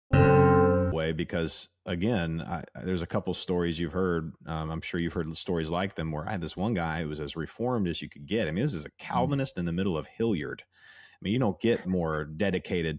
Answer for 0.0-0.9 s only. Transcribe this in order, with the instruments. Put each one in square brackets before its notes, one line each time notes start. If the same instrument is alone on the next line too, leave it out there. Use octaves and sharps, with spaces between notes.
[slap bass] F#2 [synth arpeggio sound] C#3 [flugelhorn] C4 [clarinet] A4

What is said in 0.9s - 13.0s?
way because again, I, there's a couple stories you've heard. Um, I'm sure you've heard stories like them where I had this one guy who was as reformed as you could get. I mean, this is a Calvinist in the middle of Hilliard. I mean, you don't get more dedicated